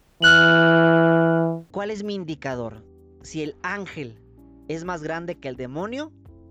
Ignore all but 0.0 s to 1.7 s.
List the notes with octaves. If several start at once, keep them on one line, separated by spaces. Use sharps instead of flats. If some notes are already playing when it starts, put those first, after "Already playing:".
E3 F6 F#6 F#7